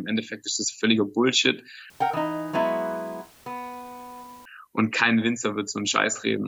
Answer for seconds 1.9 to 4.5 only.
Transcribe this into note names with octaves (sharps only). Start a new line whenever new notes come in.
A#4 F#5 G5
E3 D#4
F#3 G#3 B3 E4
B3